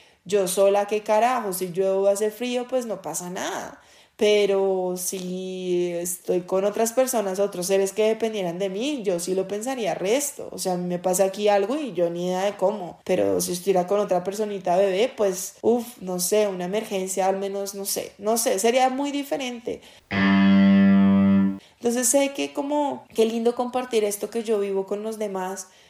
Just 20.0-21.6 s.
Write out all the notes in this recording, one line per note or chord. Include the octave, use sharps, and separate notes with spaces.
G2